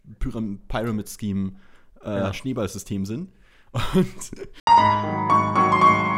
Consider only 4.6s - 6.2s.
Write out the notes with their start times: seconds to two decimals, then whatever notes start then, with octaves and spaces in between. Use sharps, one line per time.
4.67 A#5
4.77 G#2 B5
5.03 D#3 F#3
5.29 G#2 C#6
5.56 D#3 F#3 C#6
5.72 C6
5.81 G#2 C#6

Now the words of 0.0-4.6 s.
Pyram- Pyramid Scheme äh, Ja. Schneeballsystem sind. Und